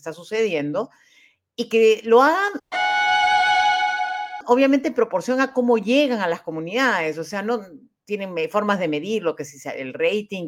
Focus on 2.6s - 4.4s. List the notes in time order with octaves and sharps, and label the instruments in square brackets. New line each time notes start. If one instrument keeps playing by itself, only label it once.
[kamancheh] F#5 G#5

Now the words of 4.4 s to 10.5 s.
obviamente en a cómo llegan a las comunidades. O sea, no, tienen formas de medirlo, que si el rating,